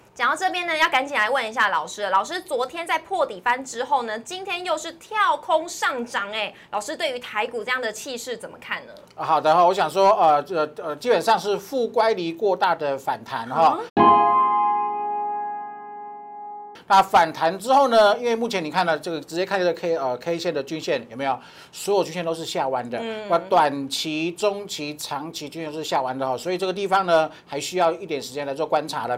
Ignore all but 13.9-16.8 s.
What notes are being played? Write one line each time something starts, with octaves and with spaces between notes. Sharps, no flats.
G#4 C6